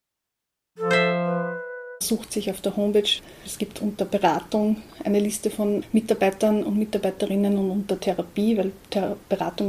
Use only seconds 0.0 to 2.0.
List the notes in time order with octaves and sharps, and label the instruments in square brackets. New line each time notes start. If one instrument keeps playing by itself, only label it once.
[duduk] F3 [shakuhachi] A4
[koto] C5 E5
[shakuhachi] B4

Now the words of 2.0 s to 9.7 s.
sucht sich auf der Homepage. Es gibt unter Beratung eine Liste von Mitarbeitern und Mitarbeiterinnen und unter Therapie, weil Beratung